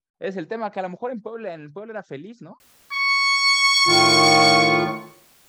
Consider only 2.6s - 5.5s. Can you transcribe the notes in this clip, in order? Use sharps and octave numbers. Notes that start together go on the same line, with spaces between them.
C#6
A2 D#3 F4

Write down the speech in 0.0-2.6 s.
Es el tema que a lo mejor en Puebla, en el pueblo era feliz, ¿no?